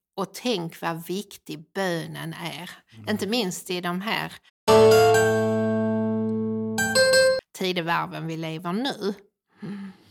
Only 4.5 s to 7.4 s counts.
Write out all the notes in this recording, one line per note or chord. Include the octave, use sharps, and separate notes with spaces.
A2 A3 D5
F5
G5
G5
C5
C5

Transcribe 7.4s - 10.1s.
tidevarven vi lever nu. Mm.